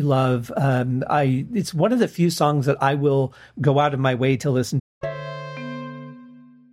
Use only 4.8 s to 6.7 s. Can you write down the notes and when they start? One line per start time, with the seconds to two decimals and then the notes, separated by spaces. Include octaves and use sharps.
5.03 D3 C5 C#5 E5
5.57 B3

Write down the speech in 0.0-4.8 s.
love. Um, I it's one of the few songs that I will go out of my way to listen